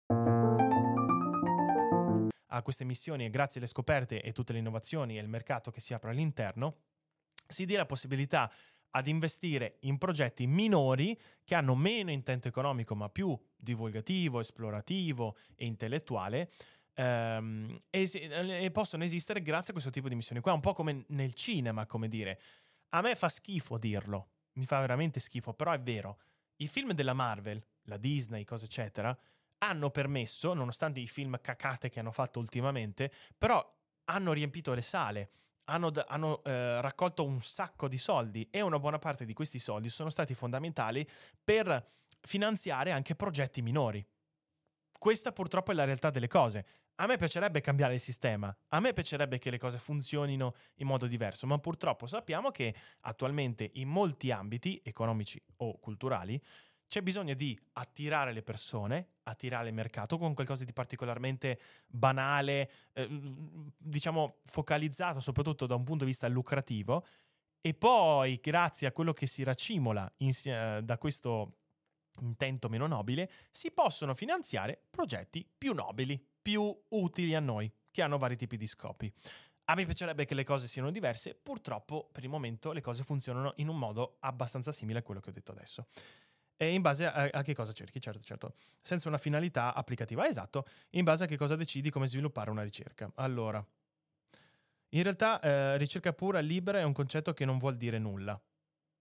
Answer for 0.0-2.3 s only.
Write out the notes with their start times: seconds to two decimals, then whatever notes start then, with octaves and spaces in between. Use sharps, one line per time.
0.10 A#2
0.26 A#2
0.43 A3
0.59 C4 G5
0.71 A5
0.76 A#2
0.84 A5
0.92 C4 D6
1.09 F3 D6
1.21 D#6
1.25 D4
1.33 D#6
1.42 F3 A#5
1.58 D4 A5
1.69 G5
1.75 A#3 A5
1.92 F3
2.08 A2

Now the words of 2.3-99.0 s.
a queste missioni e grazie alle scoperte e tutte le innovazioni e il mercato che si apre all'interno, si dia la possibilità ad investire in progetti minori che hanno meno intento economico ma più divulgativo, esplorativo e intellettuale ehm, e, e, possono esistere grazie a questo tipo di missioni qua, un po' come nel cinema, come dire. A me fa schifo dirlo, mi fa veramente schifo, però è vero. I film della Marvel, la Disney, cose eccetera, hanno permesso, nonostante i film cacate che hanno fatto ultimamente, però hanno riempito le sale hanno, hanno eh, raccolto un sacco di soldi e una buona parte di questi soldi sono stati fondamentali per finanziare anche progetti minori. Questa purtroppo è la realtà delle cose. A me piacerebbe cambiare il sistema, a me piacerebbe che le cose funzionino in modo diverso, ma purtroppo sappiamo che attualmente in molti ambiti economici o culturali c'è bisogno di attirare le persone, attirare il mercato con qualcosa di particolarmente banale, eh, diciamo focalizzato soprattutto da un punto di vista lucrativo, e poi grazie a quello che si racimola in, eh, da questo intento meno nobile, si possono finanziare progetti più nobili, più utili a noi, che hanno vari tipi di scopi. A me piacerebbe che le cose siano diverse, purtroppo per il momento le cose funzionano in un modo abbastanza simile a quello che ho detto adesso. E in base a, a, che cosa cerchi, certo, certo. Senza una finalità applicativa, esatto, in base a che cosa decidi come sviluppare una ricerca. Allora, in realtà eh, ricerca pura libera è un concetto che non vuol dire nulla.